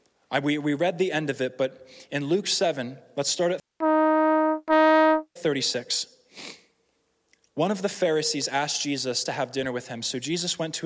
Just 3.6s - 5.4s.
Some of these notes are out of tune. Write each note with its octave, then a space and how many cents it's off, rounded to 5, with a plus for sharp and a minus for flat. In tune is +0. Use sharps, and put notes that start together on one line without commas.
D#4 +5
D#4 +15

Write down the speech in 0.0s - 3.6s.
I, we, we read the end of it, but in Luke 7, let's start at